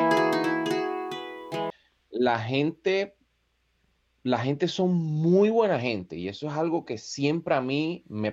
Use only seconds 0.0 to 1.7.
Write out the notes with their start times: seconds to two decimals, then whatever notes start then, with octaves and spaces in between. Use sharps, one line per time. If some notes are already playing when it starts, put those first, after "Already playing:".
Already playing: E3 A#3 E4
0.11 G#4
0.17 F#4
0.33 D#4
0.44 E4
0.66 F#4 G#4
1.11 B4
1.52 E3 G#3